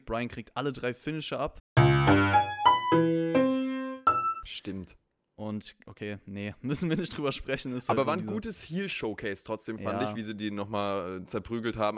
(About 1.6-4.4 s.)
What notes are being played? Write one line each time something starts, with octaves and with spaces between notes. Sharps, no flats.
C#2
G2
G#5
B5
E3
C4
E6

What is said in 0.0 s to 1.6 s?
Brian kriegt alle drei Finisher ab.